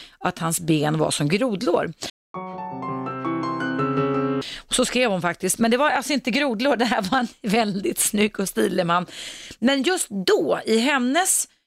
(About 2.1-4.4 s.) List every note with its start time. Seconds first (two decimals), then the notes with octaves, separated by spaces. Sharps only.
2.34 F#3 C#6
2.53 F#3 A5
2.71 C3
2.82 C6
2.88 C3
3.06 C4 E6
3.25 E3 C#6
3.42 E3 C6
3.60 C4 F#6
3.78 C#3 E6
3.97 C#3 E6
4.14 C4 E6